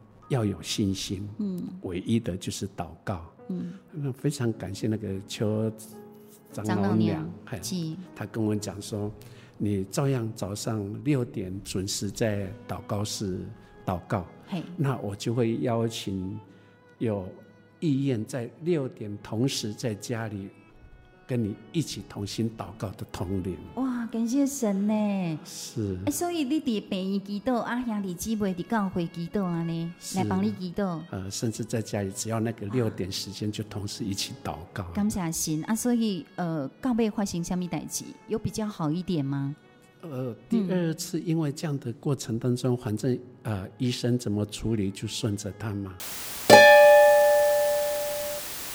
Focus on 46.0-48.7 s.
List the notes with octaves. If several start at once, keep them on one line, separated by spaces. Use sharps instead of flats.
D5 G#5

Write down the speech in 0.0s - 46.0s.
要有信心，嗯，唯一的就是祷告，嗯，那非常感谢那个邱长老娘，是，他跟我讲说，你照样早上六点准时在祷告室祷告，嘿，那我就会邀请有意愿在六点同时在家里。跟你一起同心祷告的同龄，哇，感谢神呢！是，欸、所以你伫病院祈祷，啊兄弟姊妹伫教会祈祷啊呢，来帮你祈祷。呃，甚至在家里，只要那个六点时间，就同时一起祷告。感谢神啊！所以呃，告别发生什么代志，有比较好一点吗？呃，第二次因为这样的过程当中，反正呃，医生怎么处理就顺着他嘛。